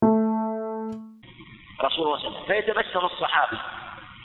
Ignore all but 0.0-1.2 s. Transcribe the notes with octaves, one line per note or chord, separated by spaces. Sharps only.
A3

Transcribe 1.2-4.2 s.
رسول الله صلى الله عليه وسلم. فيتبسم الصحابي.